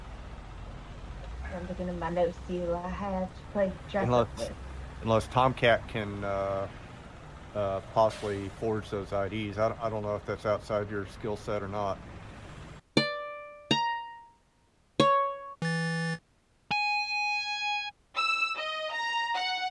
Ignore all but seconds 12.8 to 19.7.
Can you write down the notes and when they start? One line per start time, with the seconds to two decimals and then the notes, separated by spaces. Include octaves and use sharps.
12.97 D5
13.71 A#5
15.00 C#5
15.62 E3 A6
16.71 G#5
18.17 E6
18.58 D#5
18.93 A#5
19.37 F#5